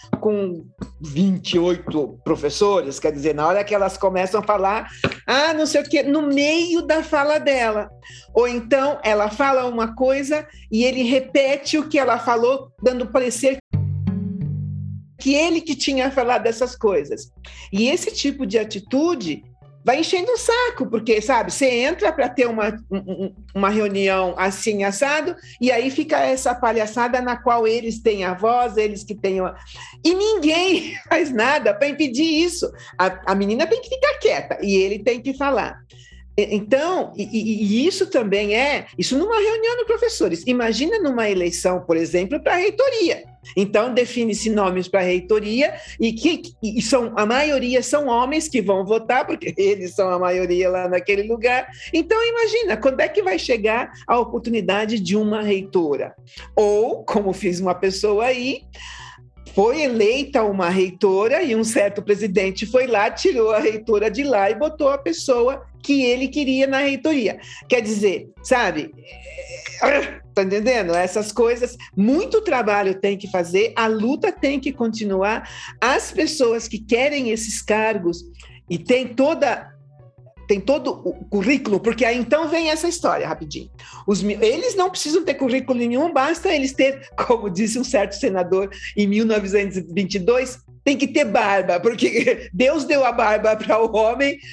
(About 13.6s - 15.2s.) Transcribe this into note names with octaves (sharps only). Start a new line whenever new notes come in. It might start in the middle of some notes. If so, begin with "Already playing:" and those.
G2 D3
F#3 G#3
G2 D3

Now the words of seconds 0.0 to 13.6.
com 28 professores, quer dizer, na hora que elas começam a falar, ah, não sei o quê, no meio da fala dela. Ou então ela fala uma coisa e ele repete o que ela falou, dando parecer